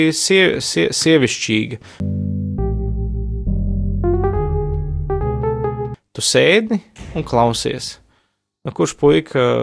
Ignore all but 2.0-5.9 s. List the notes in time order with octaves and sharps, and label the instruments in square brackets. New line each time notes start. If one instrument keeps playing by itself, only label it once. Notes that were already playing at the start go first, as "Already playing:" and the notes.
Already playing: [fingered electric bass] F#2 D3 G3 B3
[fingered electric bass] A#1 A2 E3 G#3 [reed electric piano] G4
[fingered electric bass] F#1 F#2 D#3 G3
[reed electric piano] F4
F#4
G4
[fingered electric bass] E1 D#2 D3 [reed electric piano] G#4
[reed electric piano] G4
[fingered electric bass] C#2 B2 G#3 B3 [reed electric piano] G#4
[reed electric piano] A4
G#4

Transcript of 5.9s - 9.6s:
Tu sēdi un klausies. Nu, kurš puika